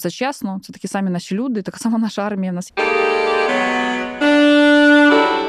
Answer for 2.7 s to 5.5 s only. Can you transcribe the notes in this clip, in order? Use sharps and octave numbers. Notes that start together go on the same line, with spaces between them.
G3 G#3 A#3 D#4 G4 A4
F#3 G#3 B3
D4
F#3 G3 D#4 E4 F#4 A4